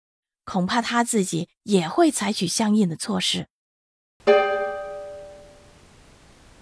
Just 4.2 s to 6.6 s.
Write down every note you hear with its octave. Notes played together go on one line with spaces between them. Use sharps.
G#4 D5 G5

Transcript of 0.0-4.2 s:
恐怕他自己也会采取相应的措施。